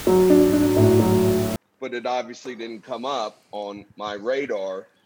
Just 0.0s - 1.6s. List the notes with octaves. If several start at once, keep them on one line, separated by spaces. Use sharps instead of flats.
F#3
D4
D4
A2
F#3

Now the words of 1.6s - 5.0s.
but it obviously didn't come up on my radar.